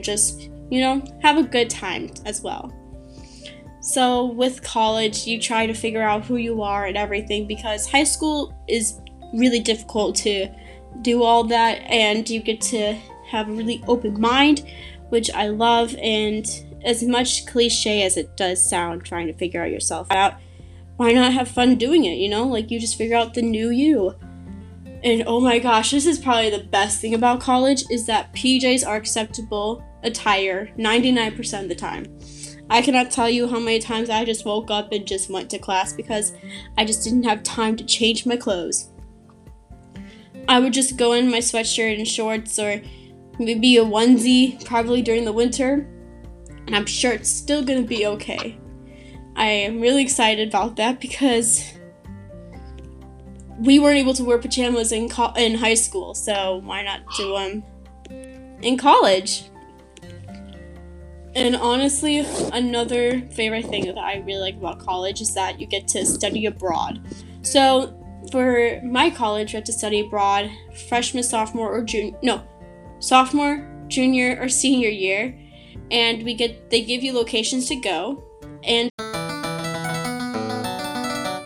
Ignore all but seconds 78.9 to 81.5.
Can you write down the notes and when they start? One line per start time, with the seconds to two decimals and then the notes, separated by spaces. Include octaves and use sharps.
78.99 A3
79.14 E3 D5
79.29 D4
79.44 E3 D5
79.59 E3
79.64 E5
79.74 E3
79.84 E3 F#5
79.94 E5
80.05 B3 F#5
80.20 B3
80.34 A2
80.50 B3
80.64 F#3 A5
80.79 D4
80.84 A5
80.95 B3
81.04 E5
81.10 D4
81.15 E5
81.25 F#3 D5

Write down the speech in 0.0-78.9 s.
just, you know, have a good time as well. So, with college, you try to figure out who you are and everything because high school is really difficult to do all that, and you get to have a really open mind, which I love. And as much cliche as it does sound, trying to figure out yourself out, why not have fun doing it, you know? Like you just figure out the new you. And oh my gosh, this is probably the best thing about college is that PJs are acceptable attire 99% of the time. I cannot tell you how many times I just woke up and just went to class because I just didn't have time to change my clothes. I would just go in my sweatshirt and shorts or maybe a onesie, probably during the winter, and I'm sure it's still gonna be okay. I am really excited about that because we weren't able to wear pajamas in co- in high school, so why not do them in college? And honestly, another favorite thing that I really like about college is that you get to study abroad. So, for my college, you have to study abroad freshman, sophomore, or junior no, sophomore, junior, or senior year, and we get they give you locations to go and